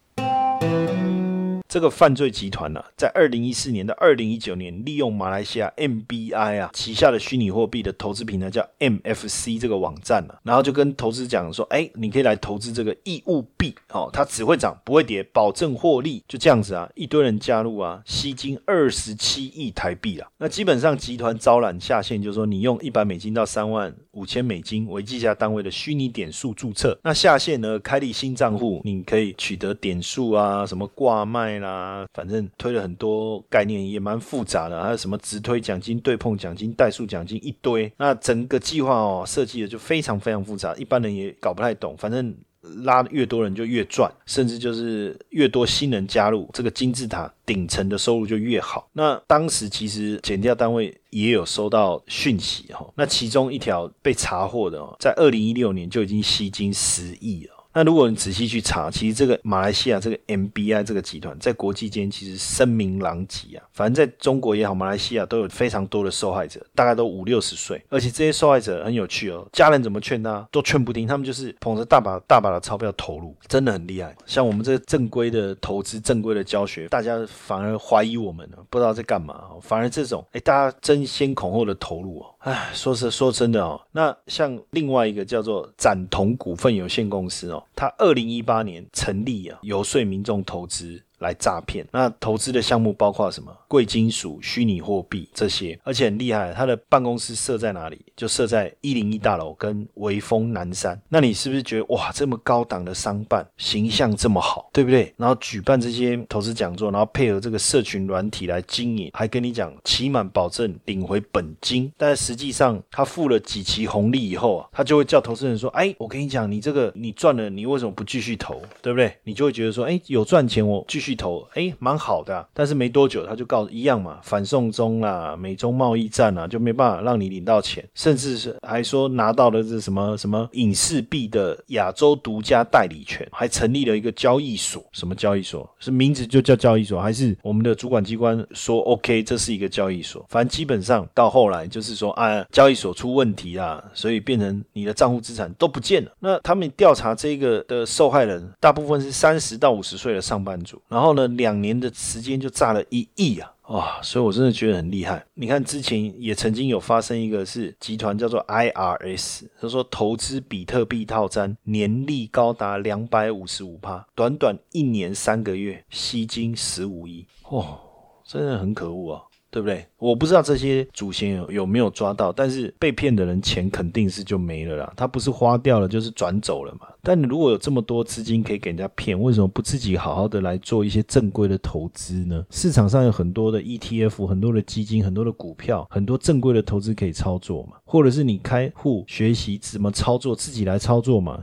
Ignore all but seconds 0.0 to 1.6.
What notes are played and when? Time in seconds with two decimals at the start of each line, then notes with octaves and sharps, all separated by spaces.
0.18 C4
0.61 E3
0.87 F#3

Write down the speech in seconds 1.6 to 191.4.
这个犯罪集团呢，在二零一四年到二零一九年，利用马来西亚 MBI 啊旗下的虚拟货币的投资平台叫 MFC 这个网站呢，然后就跟投资讲说，哎，你可以来投资这个义务币哦，它只会涨不会跌，保证获利，就这样子啊，一堆人加入啊，吸金二十七亿台币啊。那基本上集团招揽下线，就是说你用一百美金到三万五千美金为计价单位的虚拟点数注册。那下线呢？开立新账户，你可以取得点数啊，什么挂卖啦，反正推了很多概念，也蛮复杂的。还有什么直推奖金、对碰奖金、代数奖金一堆。那整个计划哦，设计的就非常非常复杂，一般人也搞不太懂。反正。拉的越多人就越赚，甚至就是越多新人加入这个金字塔顶层的收入就越好。那当时其实减掉单位也有收到讯息哈，那其中一条被查获的哦，在二零一六年就已经吸金十亿了。那如果你仔细去查，其实这个马来西亚这个 MBI 这个集团在国际间其实声名狼藉啊。反正在中国也好，马来西亚都有非常多的受害者，大概都五六十岁，而且这些受害者很有趣哦，家人怎么劝他都劝不听，他们就是捧着大把大把的钞票投入，真的很厉害。像我们这个正规的投资、正规的教学，大家反而怀疑我们，不知道在干嘛。反而这种，哎，大家争先恐后的投入哦，哎，说是说真的哦，那像另外一个叫做展同股份有限公司哦。他二零一八年成立啊，游说民众投资。来诈骗，那投资的项目包括什么？贵金属、虚拟货币这些，而且很厉害。他的办公室设在哪里？就设在一零一大楼跟威风南山。那你是不是觉得哇，这么高档的商办，形象这么好，对不对？然后举办这些投资讲座，然后配合这个社群软体来经营，还跟你讲期满保证领回本金。但实际上他付了几期红利以后啊，他就会叫投资人说：“哎，我跟你讲，你这个你赚了，你为什么不继续投？对不对？你就会觉得说：哎，有赚钱，我继续。”头哎，蛮好的，但是没多久他就告一样嘛，反送中啊，美中贸易战啊，就没办法让你领到钱，甚至是还说拿到了这什么什么影视币的亚洲独家代理权，还成立了一个交易所，什么交易所？是名字就叫交易所，还是我们的主管机关说 OK，这是一个交易所？反正基本上到后来就是说啊，交易所出问题啊，所以变成你的账户资产都不见了。那他们调查这个的受害人，大部分是三十到五十岁的上班族。然后呢，两年的时间就炸了一亿啊！哇，所以我真的觉得很厉害。你看，之前也曾经有发生一个是集团叫做 IRS，他说投资比特币套餐年利高达两百五十五趴，短短一年三个月吸金十五亿，哦，真的很可恶啊！对不对？我不知道这些祖先有有没有抓到，但是被骗的人钱肯定是就没了啦。他不是花掉了，就是转走了嘛。但如果有这么多资金可以给人家骗，为什么不自己好好的来做一些正规的投资呢？市场上有很多的 ETF，很多的基金，很多的股票，很多正规的投资可以操作嘛。或者是你开户学习怎么操作，自己来操作嘛。